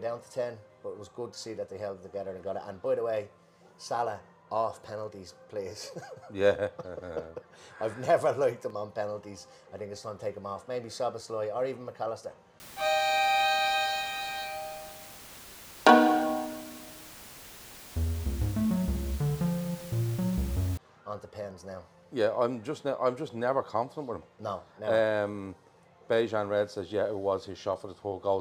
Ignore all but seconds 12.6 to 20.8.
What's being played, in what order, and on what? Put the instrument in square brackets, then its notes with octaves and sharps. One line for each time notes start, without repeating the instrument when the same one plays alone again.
[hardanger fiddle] D#5 G5
[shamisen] D#3 B3
[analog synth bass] E2
C#2
G#2
A3
F#3
C#2
D3
F3
A#2
F#3
C#2
F#2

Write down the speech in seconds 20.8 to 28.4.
onto pens now. Yeah. I'm just ne- I'm just never confident with him. No, never. Um, Bejan Red says, yeah, it was his shot for the third goal.